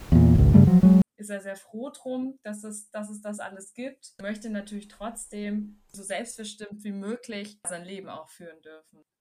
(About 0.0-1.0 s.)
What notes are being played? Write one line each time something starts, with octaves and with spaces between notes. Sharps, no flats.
E2 A#2
G#1 C#2
G2 C#3 G3 A3
F3 F#3
F#3 G#3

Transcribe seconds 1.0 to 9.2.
ist er sehr froh drum, dass es, dass es das alles gibt. Er möchte natürlich trotzdem so selbstbestimmt wie möglich sein Leben auch führen dürfen.